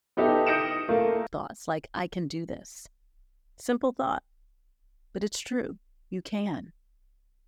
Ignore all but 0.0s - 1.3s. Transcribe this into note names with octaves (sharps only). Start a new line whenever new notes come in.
B3 D#4 G4 A4 E5
D#6 G6 A#6 C#7 D7 E7
A3 A#3